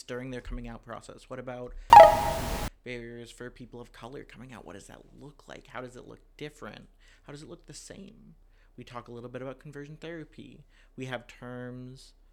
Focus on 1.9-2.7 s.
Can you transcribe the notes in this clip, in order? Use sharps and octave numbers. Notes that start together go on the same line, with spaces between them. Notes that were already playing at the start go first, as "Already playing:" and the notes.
D#5 E5 G#5 A#5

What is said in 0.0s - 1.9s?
during their coming out process? What about